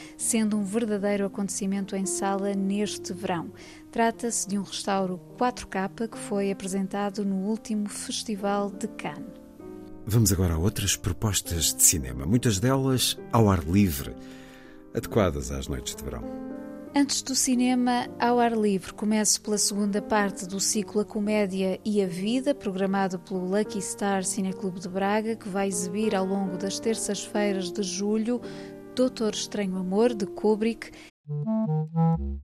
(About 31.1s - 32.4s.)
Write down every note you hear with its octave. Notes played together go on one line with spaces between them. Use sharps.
D3
A3
D#3
E3
C#2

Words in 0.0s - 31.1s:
sendo um verdadeiro acontecimento em sala neste verão. Trata-se de um restauro 4K que foi apresentado no último Festival de Cannes. Vamos agora a outras propostas de cinema, muitas delas ao ar livre, adequadas às noites de verão. Antes do cinema ao ar livre, começo pela segunda parte do ciclo A Comédia e a Vida, programado pelo Lucky Star Cineclube de Braga, que vai exibir ao longo das terças-feiras de julho Doutor Estranho Amor, de Kubrick,